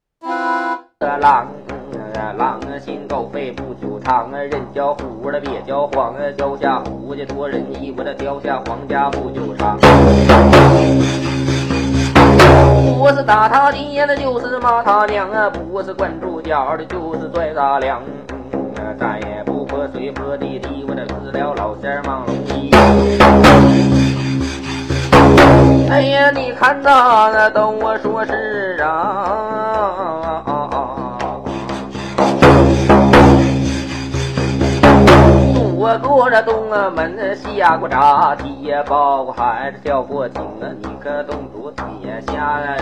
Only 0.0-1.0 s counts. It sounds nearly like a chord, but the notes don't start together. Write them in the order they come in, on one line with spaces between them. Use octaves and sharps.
E4 C4 F4 B4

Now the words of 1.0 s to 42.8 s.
狼。狼啊，心狗肺不久长啊，人叫虎的别叫黄啊，脚下虎的多人意，我这脚下黄家不久长。打他爹的，就是骂他娘啊！不是管住脚的，就是拽大梁。再也不泼水泼地地，我的死了老仙忙龙衣。哎呀，你看呐，那都我说是啊。我过着东门下过闸梯，包过孩子跳过井啊！你可动主底下